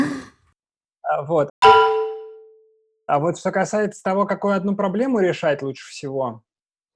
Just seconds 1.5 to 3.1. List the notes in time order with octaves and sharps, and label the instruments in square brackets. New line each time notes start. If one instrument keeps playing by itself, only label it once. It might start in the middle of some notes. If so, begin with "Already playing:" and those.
[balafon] A4 G5 B5